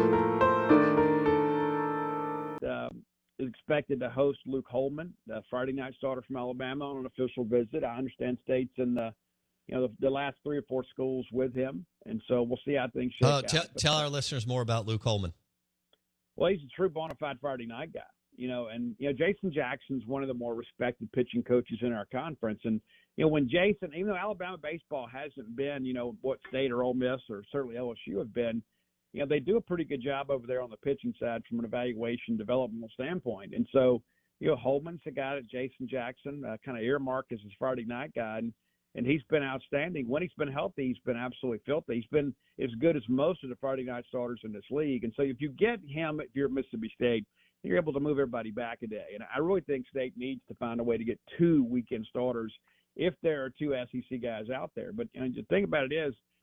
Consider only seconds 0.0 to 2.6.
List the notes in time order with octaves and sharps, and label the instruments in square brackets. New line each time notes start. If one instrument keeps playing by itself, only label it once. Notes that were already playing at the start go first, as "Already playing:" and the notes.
Already playing: [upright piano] A2 F3 A#3 A4
A#4
C5
D#3 A3 D4 D5
A#4
A4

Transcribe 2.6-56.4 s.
Um, is expected to host Luke Holman, the Friday night starter from Alabama, on an official visit. I understand State's in the you know the, the, last three or four schools with him, and so we'll see how things shake uh, tell, tell our listeners more about Luke Holman. Well, he's a true bona fide Friday night guy, you know, and you know Jason Jackson's one of the more respected pitching coaches in our conference, and you know when Jason, even though Alabama baseball hasn't been, you know, what State or Ole Miss or certainly LSU have been, you know, they do a pretty good job over there on the pitching side from an evaluation developmental standpoint, and so you know Holman's a guy that Jason Jackson uh, kind of earmarked as his Friday night guy, and and he's been outstanding. When he's been healthy, he's been absolutely filthy. He's been as good as most of the Friday night starters in this league. And so if you get him, if you're Mississippi State, you're able to move everybody back a day. And I really think State needs to find a way to get two weekend starters if there are two SEC guys out there. But you know, the thing about it is,